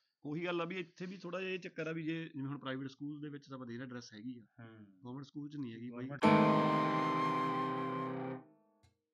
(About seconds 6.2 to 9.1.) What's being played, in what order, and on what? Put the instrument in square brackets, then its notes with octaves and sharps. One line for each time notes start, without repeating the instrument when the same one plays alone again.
[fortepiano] G#2 A3 B3 [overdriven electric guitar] C3 E3 [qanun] D#3 [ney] C6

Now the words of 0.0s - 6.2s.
ਉਹੀ ਗੱਲ ਆ ਵੀ ਇੱਥੇ ਵੀ ਥੋੜਾ ਜਿਹਾ ਇਹ ਚੱਕਰ ਆ ਵੀ ਜੇ ਜਿਵੇਂ ਹੁਣ ਪ੍ਰਾਈਵੇਟ ਸਕੂਲ ਦੇ ਵਿੱਚ ਤਾਂ ਵਧੀਆ ਡਰੈਸ ਹੈਗੀ ਆ। ਗਵਰਨਮੈਂਟ ਸਕੂਲ ਚ ਨਹੀਂ ਹੈਗੀ ਬਾਈ